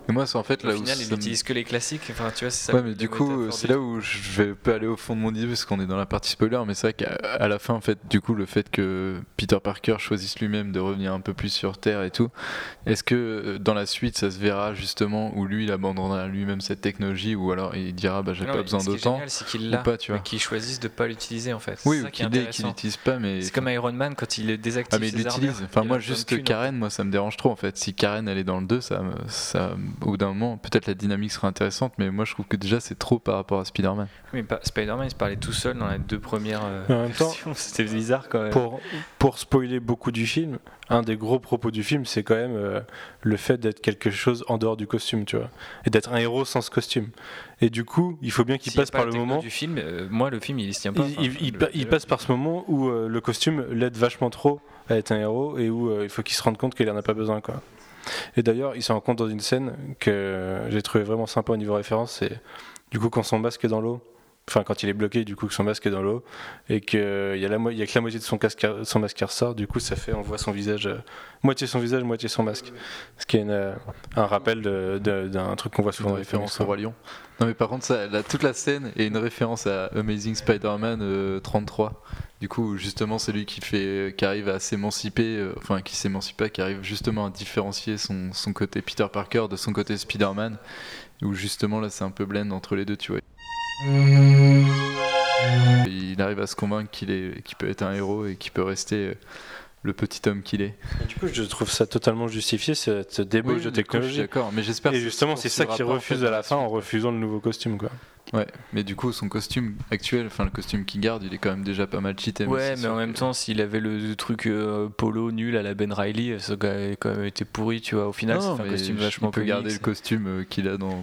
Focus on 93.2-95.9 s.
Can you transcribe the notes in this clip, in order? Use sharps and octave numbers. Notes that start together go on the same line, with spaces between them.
A#5
C#3 C#7
G#4 G#5 C6 C#6 D#6
C5 F5 G#5 C6
B2 F#5 A6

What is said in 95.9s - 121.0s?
Il arrive à se convaincre qu'il est, qu'il peut être un héros et qu'il peut rester euh, le petit homme qu'il est. Et du coup, je trouve ça totalement justifié, cette débauche de technologie. d'accord, mais j'espère. Et justement, c'est ce ça qu'il refuse à la fin en refusant le nouveau costume. Quoi. Ouais, mais du coup son costume actuel, enfin le costume qu'il garde, il est quand même déjà pas mal cheaté. Ouais, mais en même temps, s'il avait le truc euh, polo nul à la Ben Riley, ça aurait quand même été pourri, tu vois. Au final, c'est un costume vachement peut garder le costume euh, qu'il a dans.